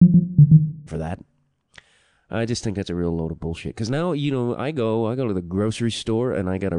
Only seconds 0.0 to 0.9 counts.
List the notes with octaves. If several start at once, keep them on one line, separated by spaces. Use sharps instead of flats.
F3
F3
D3
D#3